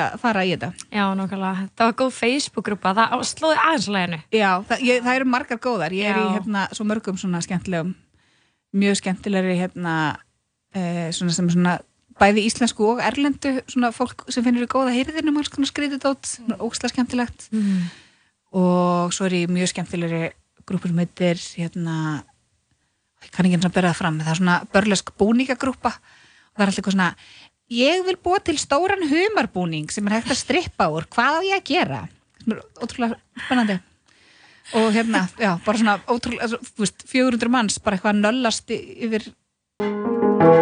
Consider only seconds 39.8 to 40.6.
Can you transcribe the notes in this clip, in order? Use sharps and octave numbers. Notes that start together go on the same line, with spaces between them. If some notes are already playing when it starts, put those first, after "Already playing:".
Already playing: G#3
A#3
G#3
E3 E4 B4 E5 G#5 C#6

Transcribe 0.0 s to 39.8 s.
að fara í þetta Já, nákvæmlega. Það var góð Facebook-grúpa. Það slóði aðeins á læginu. Já, það, ég, það eru margar góðar ég er í Já. hérna svo mörgum svona skemmtilegum mjög skemmtilegri hérna eh, svona sem svona bæði íslensku og erlendu svona fólk sem finnur í góða heyrðinum alls konar skrítið dót, svona ókslega skemmtilegt. Og svo er ég mjög skemmtilegri grúpur sem heitir hérna ég kann ekki eins og bera það fram það er svona börlesk búningagrúpa og það er alltaf eitthvað svona ég vil búa til stóran humarbúning sem er hægt að strippa úr, hvað á ég að gera? Svona ótrúlega spennandi. Og hérna, já, bara svona ótrúlega, þú veist, 400 manns bara eitthvað nöllast yfir